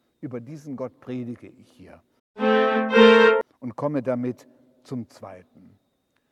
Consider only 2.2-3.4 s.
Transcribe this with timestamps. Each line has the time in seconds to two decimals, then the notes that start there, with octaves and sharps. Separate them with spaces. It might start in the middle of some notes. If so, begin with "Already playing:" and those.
2.38 A3 C4
2.93 A3 A#4 C5